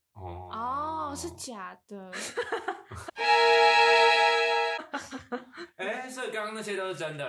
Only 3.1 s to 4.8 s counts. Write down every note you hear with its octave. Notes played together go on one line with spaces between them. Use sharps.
A#4 E5 G#5